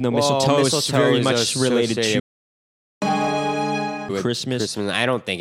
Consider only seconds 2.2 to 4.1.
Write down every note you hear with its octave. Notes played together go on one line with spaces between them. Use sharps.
D3 G#3 G5 G#5 C#6